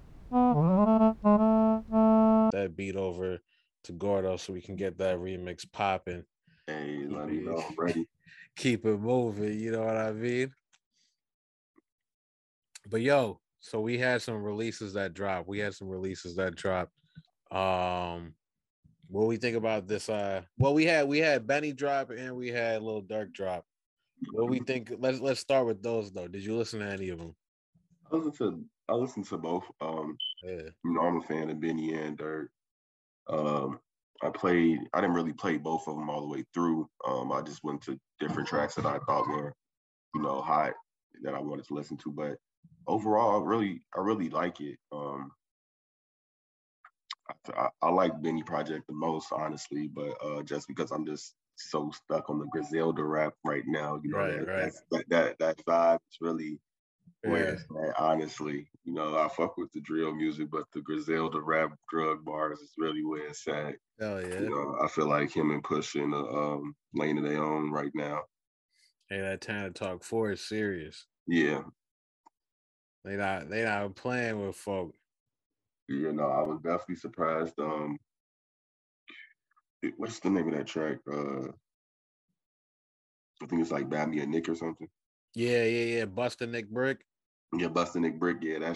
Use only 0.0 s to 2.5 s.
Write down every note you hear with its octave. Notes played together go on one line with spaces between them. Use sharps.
B3
D3
E3
F#3
G#3
A3
A3
G#3
A3
A3